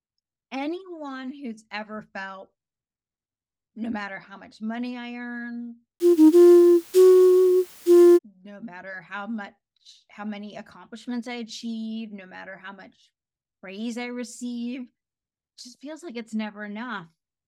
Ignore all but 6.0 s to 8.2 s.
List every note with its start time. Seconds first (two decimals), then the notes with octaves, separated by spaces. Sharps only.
6.02 F4
6.17 D#4
6.33 F4
6.95 F#4
7.87 F4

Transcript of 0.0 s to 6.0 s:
anyone who's ever felt no matter how much money I earn,